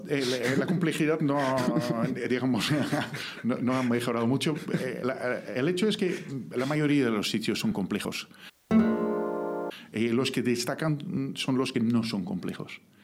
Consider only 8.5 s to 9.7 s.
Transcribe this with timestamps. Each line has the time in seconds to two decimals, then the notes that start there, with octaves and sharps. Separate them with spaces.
8.71 A3
8.79 F3 G#3 A#3 D4 F4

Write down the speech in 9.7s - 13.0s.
eh, los que destacan son los que no son complejos.